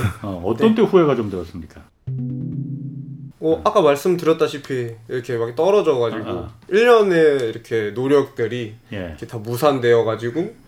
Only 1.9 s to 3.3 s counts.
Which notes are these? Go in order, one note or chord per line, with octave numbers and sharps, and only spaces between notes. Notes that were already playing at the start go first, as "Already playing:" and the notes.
C3
B3
D4
E3
C#3